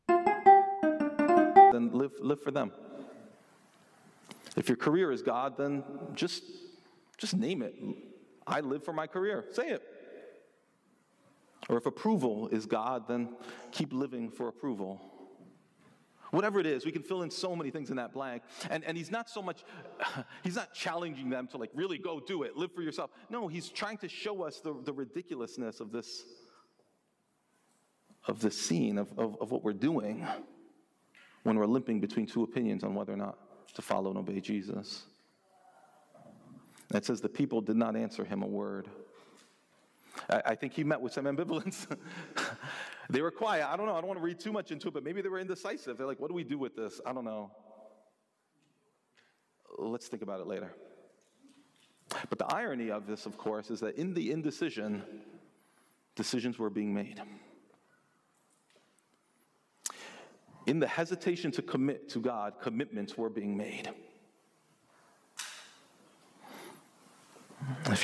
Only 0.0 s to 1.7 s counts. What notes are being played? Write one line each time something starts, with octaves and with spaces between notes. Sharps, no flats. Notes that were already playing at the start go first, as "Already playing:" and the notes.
F4
G#4
G4
D#4
D4
D4
F4
D#4
G4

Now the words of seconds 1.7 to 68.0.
then live, live for them. If your career is God, then just, just name it. I live for my career. Say it. Or if approval is God, then keep living for approval. Whatever it is, we can fill in so many things in that blank. And, and he's not so much, he's not challenging them to like really go do it, live for yourself. No, he's trying to show us the, the ridiculousness of this, of this scene, of, of, of what we're doing when we're limping between two opinions on whether or not to follow and obey Jesus. It says the people did not answer him a word. I, I think he met with some ambivalence. they were quiet. I don't know. I don't want to read too much into it, but maybe they were indecisive. They're like, what do we do with this? I don't know. Let's think about it later. But the irony of this, of course, is that in the indecision, decisions were being made. In the hesitation to commit to God, commitments were being made. If